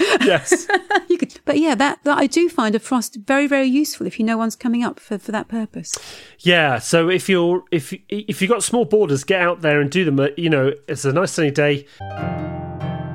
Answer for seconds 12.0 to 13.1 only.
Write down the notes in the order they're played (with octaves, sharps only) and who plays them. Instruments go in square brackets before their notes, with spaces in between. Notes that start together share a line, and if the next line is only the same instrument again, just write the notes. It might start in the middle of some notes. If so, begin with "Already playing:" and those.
Already playing: [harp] G2 G5
D#5
F2 C3 D#3 F5
D#4
F2 C3 D#3 G5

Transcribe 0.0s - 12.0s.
Yes. you could, but yeah, that, that I do find a frost very very useful if you know one's coming up for, for that purpose. Yeah, so if you're if if you've got small borders, get out there and do them. Uh, You know, it's a nice sunny day.